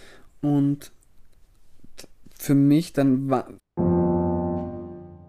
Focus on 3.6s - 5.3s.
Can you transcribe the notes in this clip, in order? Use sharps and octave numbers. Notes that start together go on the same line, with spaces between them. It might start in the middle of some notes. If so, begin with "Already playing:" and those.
G1 F2 F3